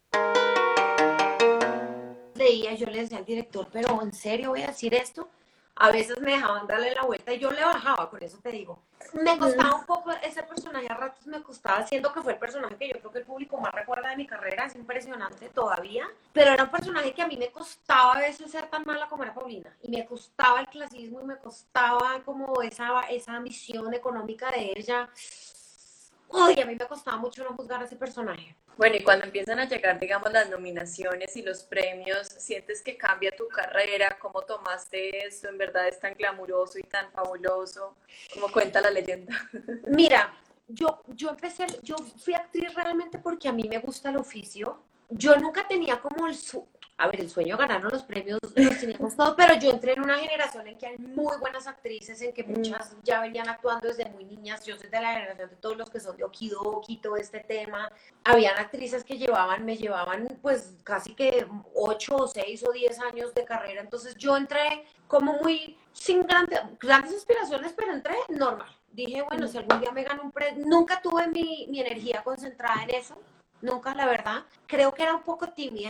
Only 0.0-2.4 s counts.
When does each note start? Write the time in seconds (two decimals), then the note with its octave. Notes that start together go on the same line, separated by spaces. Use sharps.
0.14 G#3 A#4
0.35 B4
0.56 F#4
0.77 G3
0.98 D#3
1.19 G3
1.40 A#3
1.61 B2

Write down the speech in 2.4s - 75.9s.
leía y yo le decía al director, pero ¿en serio voy a decir esto? A veces me dejaban darle la vuelta y yo le bajaba, por eso te digo. Me costaba un poco ese personaje, a ratos me costaba, siendo que fue el personaje que yo creo que el público más recuerda de mi carrera, es impresionante todavía, pero era un personaje que a mí me costaba a veces ser tan mala como era Paulina, y me costaba el clasismo y me costaba como esa, esa misión económica de ella Uy, a mí me costaba mucho no juzgar a ese personaje. Bueno, y cuando empiezan a llegar, digamos, las nominaciones y los premios, ¿sientes que cambia tu carrera? ¿Cómo tomaste esto? ¿En verdad es tan glamuroso y tan fabuloso? como cuenta la leyenda? Mira, yo, yo empecé, yo fui actriz realmente porque a mí me gusta el oficio. Yo nunca tenía como el, a ver, el sueño ganaron los premios, los teníamos todo, pero yo entré en una generación en que hay muy buenas actrices, en que mm. muchas ya venían actuando desde muy niñas. Yo soy de la generación de todos los que son de Okidoki, todo este tema. Habían actrices que llevaban, me llevaban pues casi que 8 o 6 o 10 años de carrera. Entonces yo entré como muy sin grandes, grandes aspiraciones, pero entré normal. Dije, bueno, si algún día me gano un premio, nunca tuve mi, mi energía concentrada en eso nunca, la verdad. Creo que era un poco tímida,